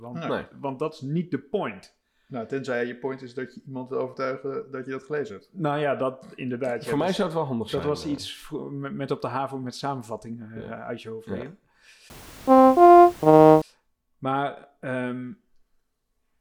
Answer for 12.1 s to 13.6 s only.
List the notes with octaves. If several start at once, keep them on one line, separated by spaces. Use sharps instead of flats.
C4
F4
D#3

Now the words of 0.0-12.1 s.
Want, Nee. Want dat is niet de point. Nou, tenzij je point is dat je iemand wil overtuigen dat je dat gelezen hebt. Nou ja, dat inderdaad. ja, Voor mij dus zou het wel handig dat zijn. was eh. iets met, met op de HAVO met samenvattingen eh, Ja. uit je hoofd Ja.